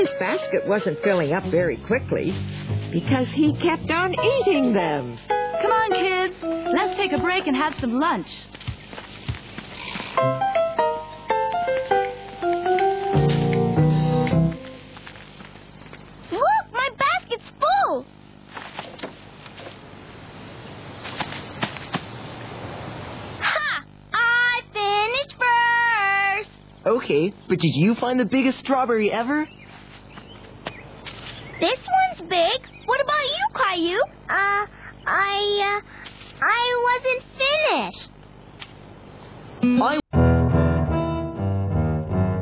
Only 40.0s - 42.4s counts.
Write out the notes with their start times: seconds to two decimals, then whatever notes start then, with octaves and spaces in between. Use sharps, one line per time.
40.12 E2 B2
40.49 E2 D3
40.86 D#2 E4
41.35 G2
41.70 D#2
42.07 G#1 F#2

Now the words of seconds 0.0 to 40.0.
his basket wasn't filling up very quickly because he kept on eating them. Come on, kids. Let's take a break and have some lunch. Okay, but did you find the biggest strawberry ever? This one's big. What about you, Caillou? Uh, I, uh, I wasn't finished. I